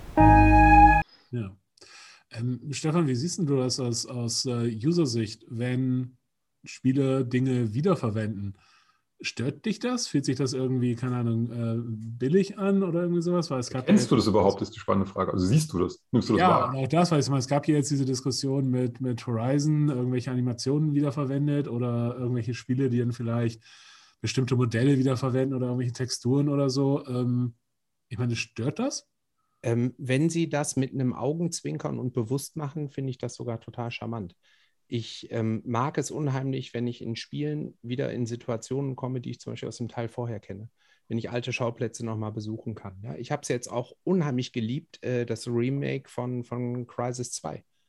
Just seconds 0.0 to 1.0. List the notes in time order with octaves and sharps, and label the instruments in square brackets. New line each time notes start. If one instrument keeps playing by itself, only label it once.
[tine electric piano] G#1 D#4 [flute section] G#5